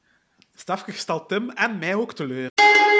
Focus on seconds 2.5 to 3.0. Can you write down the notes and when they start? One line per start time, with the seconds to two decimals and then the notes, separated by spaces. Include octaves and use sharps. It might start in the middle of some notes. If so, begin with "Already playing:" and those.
2.58 G#4
2.75 G#4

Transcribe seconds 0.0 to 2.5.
Stefke stelt Tim en mij ook teleur.